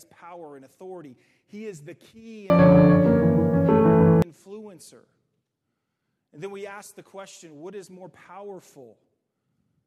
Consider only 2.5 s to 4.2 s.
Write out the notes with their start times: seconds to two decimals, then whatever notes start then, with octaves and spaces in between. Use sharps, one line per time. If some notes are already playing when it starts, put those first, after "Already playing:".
Already playing: F3 C#4 D5
2.59 D3 C#5
2.74 D3
2.89 C#4 C#5
3.06 A#3
3.22 E3
3.37 E3
3.53 C#4
3.69 A3
3.85 E3
4.00 E3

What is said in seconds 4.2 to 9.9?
influencer. And then we asked the question what is more powerful?